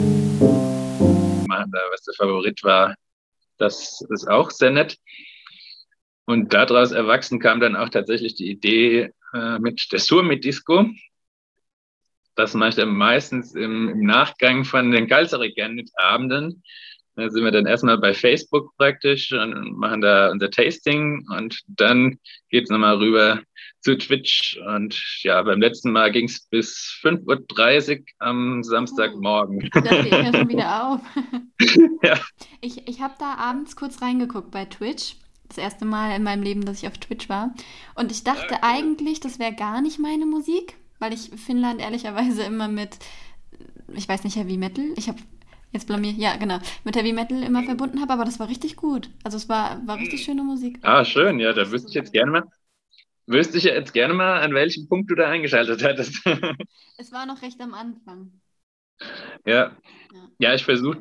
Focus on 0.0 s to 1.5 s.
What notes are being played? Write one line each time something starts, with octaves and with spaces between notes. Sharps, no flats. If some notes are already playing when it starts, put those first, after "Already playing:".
Already playing: G2 D3 G#3
C3 G3 C4 G4
G2 F3 C4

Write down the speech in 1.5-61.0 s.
machen, da was der Favorit war. Das ist auch sehr nett. Und daraus erwachsen kam dann auch tatsächlich die Idee äh, mit der Surmi Disco. Das mache ich dann meistens im, im Nachgang von den Kalzerigen-Abenden. Da sind wir dann erstmal bei Facebook praktisch und machen da unser Tasting und dann geht's nochmal rüber zu Twitch. Und ja, beim letzten Mal ging's bis 5.30 Uhr am Samstagmorgen. Oh, das geht ja schon wieder auf. ja. Ich, ich habe da abends kurz reingeguckt bei Twitch. Das erste Mal in meinem Leben, dass ich auf Twitch war. Und ich dachte okay. eigentlich, das wäre gar nicht meine Musik, weil ich Finnland ehrlicherweise immer mit ich weiß nicht, Heavy Metal. Ich habe Jetzt blamier, ja, genau. Mit Heavy Metal immer mhm. verbunden habe, aber das war richtig gut. Also es war, war richtig schöne Musik. Ah, schön, ja, da wüsste ich jetzt gerne mal. Wüsste ich jetzt gerne mal, an welchem Punkt du da eingeschaltet hättest. es war noch recht am Anfang. Ja. Ja, ja ich versuche